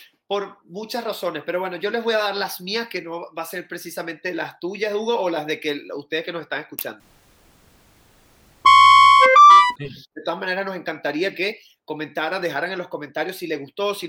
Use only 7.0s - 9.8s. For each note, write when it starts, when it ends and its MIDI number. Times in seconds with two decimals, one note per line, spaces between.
8.66 9.25 84
8.66 9.25 85
9.21 9.33 72
9.36 9.58 86
9.50 9.69 83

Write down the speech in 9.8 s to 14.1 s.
De todas maneras, nos encantaría que comentaran, dejaran en los comentarios si les gustó, si